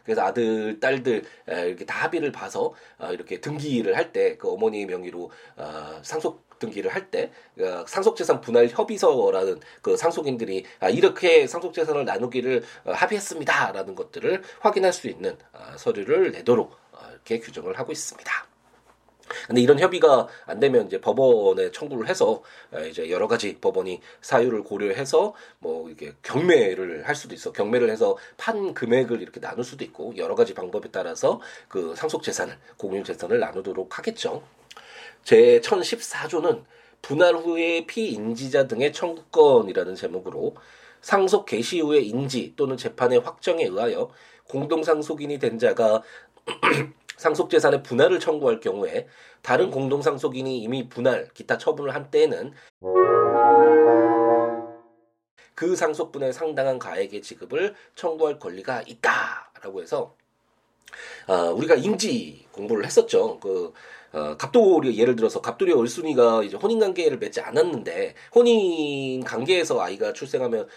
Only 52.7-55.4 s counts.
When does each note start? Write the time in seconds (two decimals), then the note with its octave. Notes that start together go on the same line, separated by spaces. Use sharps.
52.82 F#2
52.94 F#4
53.03 A#2 G#4
53.24 A#2
53.31 C#4
53.44 A#2
53.52 C#4
53.58 D#4
53.64 A#2
53.85 A#2 E4
54.06 A#2
54.26 A#2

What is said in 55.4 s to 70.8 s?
그 상속분에 상당한 가액의 지급을 청구할 권리가 있다라고 해서 어, 우리가 인지 공부를 했었죠. 그 어, 갑돌이 예를 들어서 갑돌이 얼순이가 이제 혼인 관계를 맺지 않았는데 혼인 관계에서 아이가 출생하면